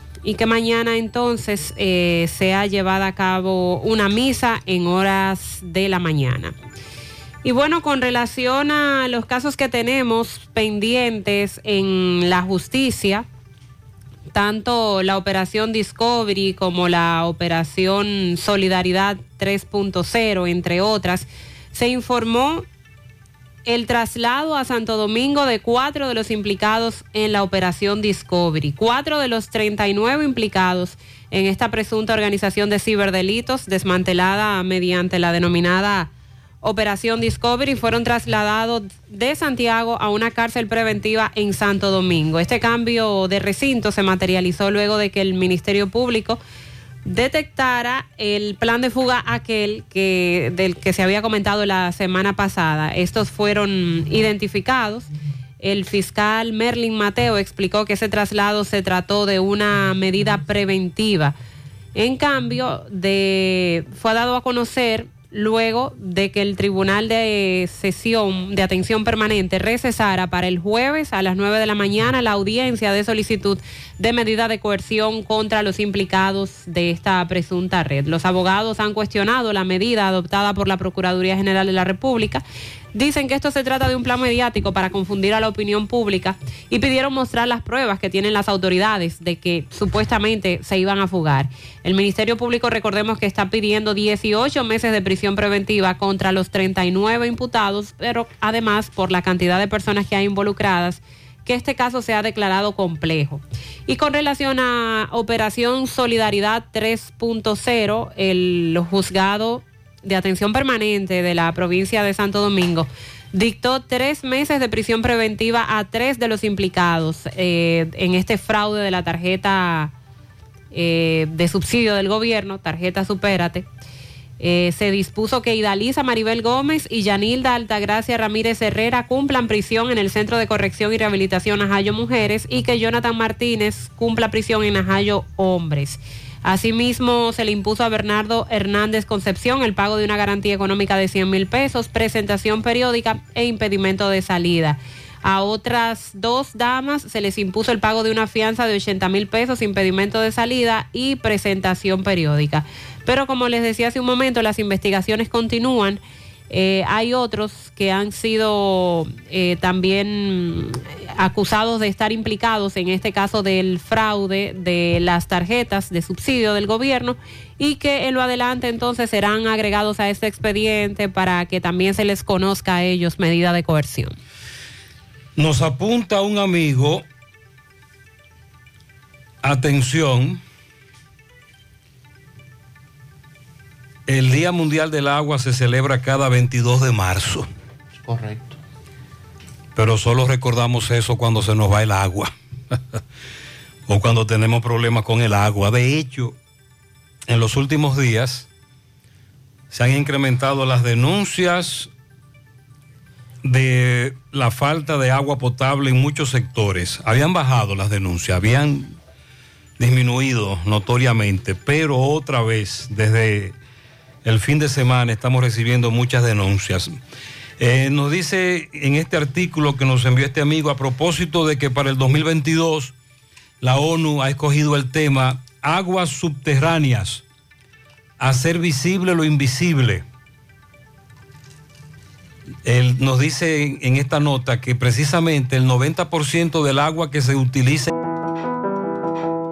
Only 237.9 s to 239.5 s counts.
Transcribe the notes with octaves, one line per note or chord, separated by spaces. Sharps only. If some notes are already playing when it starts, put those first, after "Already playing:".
Already playing: E3 B3
E3
E3
B3
G3
E3
E3
E3